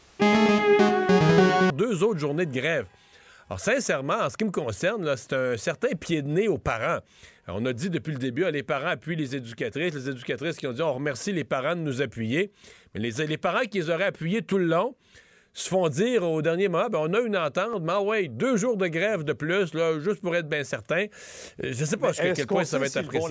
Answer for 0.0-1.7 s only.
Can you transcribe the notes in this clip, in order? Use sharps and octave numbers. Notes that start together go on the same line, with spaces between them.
G#3 G#4
A3
G#3
G#3 F#4
F#3 G#4
D#3
E3
F#3 F#4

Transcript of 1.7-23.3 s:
deux autres journées de grève. Alors, sincèrement, en ce qui me concerne, c'est un certain pied de nez aux parents. On a dit depuis le début, ah, les parents appuient les éducatrices, les éducatrices qui ont dit, on remercie les parents de nous appuyer. Mais les, les parents qui les auraient appuyés tout le long, se font dire au dernier moment, ben, on a une entente, mais ah ouais, deux jours de grève de plus, là, juste pour être bien certain. Euh, Je sais pas jusqu'à quel point ça va être s'ils vont apprécié.